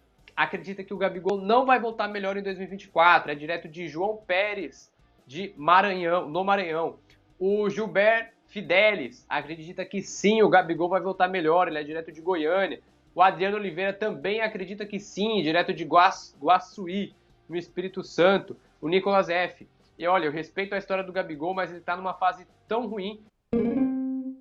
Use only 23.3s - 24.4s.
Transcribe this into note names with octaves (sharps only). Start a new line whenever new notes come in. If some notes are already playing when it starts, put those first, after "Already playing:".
A#3
G#3
A#3
C#4
C4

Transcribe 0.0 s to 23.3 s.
acredita que o Gabigol não vai voltar melhor em 2024. É direto de João Pérez, de Maranhão, no Maranhão. O Gilbert Fidelis acredita que sim, o Gabigol vai voltar melhor. Ele é direto de Goiânia. O Adriano Oliveira também acredita que sim, direto de Guaçuí, no Espírito Santo. O Nicolas F. E olha, eu respeito a história do Gabigol, mas ele está numa fase tão ruim